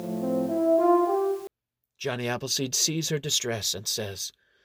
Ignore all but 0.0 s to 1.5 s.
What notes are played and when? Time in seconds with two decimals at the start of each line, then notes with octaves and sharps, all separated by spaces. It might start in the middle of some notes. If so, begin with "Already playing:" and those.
Already playing: A2 F3 A3
0.19 C4
0.48 E4
0.78 F4
1.07 G4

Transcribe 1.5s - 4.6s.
Johnny Appleseed sees her distress and says,